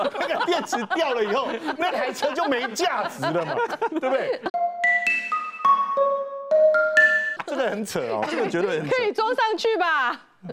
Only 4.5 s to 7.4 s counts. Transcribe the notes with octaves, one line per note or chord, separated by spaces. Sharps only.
F5
B6
E7
D#6
C#6
C#5
D#5
F6
A6